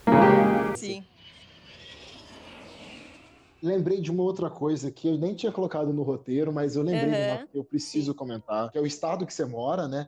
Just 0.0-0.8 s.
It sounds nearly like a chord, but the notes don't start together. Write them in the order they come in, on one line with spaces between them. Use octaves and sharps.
A#3 C#3 G#3 G4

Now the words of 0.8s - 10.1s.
Sim. Lembrei de uma outra coisa que eu nem tinha colocado no roteiro, mas eu lembrei Uhum. de uma que eu preciso comentar, que é o estado que você mora, né?